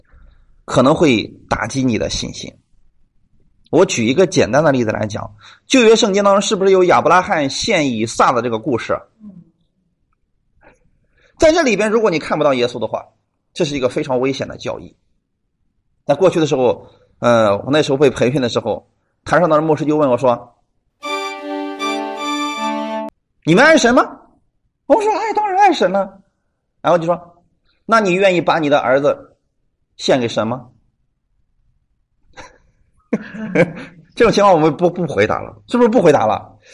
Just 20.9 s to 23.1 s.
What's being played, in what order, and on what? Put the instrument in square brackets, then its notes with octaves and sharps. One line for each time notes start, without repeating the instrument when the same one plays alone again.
[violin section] D4 G4 D6
D4 G4
A3 D4 G4 D6
D4 A4 D6
A3 D4 A4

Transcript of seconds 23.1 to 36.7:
：“你们爱神吗？”我说：“爱，当然爱神了。”然后就说：“那你愿意把你的儿子献给神吗？”这种情况我们不不回答了，是不是不回答了？